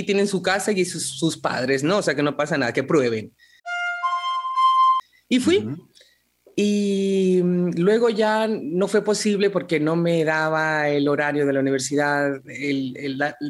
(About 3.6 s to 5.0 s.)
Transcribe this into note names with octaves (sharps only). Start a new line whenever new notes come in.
F5
C6
C6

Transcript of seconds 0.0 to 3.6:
tienen su casa y sus, padres, ¿no? O sea, que no pasa nada, que prueben.